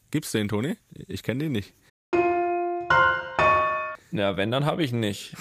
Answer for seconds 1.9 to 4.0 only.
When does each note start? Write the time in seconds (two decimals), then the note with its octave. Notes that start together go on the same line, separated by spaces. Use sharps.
2.13 F4 D#7
2.90 C5 A#5 C6 F6 F#6
3.39 D#5 C#6 A6 D#7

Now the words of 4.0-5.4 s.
Ja, wenn, dann habe ich nicht.